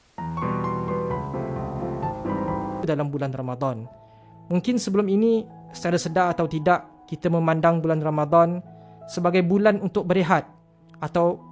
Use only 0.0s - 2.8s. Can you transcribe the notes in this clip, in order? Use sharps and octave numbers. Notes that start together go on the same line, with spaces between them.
E2 A#5
C#6
B2 G3 B3 C6
E2 C6
B2 G3 B3 C6
C#2 B5
C3 F3 A3
C#2
C3 F3 A3
G#1 A5
G#2 E3 G3 C4 B5
A#5
G#1 B5